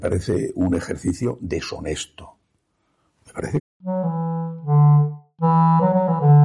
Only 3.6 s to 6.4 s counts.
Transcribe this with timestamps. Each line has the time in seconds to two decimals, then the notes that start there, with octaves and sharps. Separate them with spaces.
3.83 F#3
4.03 E3
4.62 D3
5.41 E3
5.81 F#3
5.94 F#3
6.08 E3
6.21 D3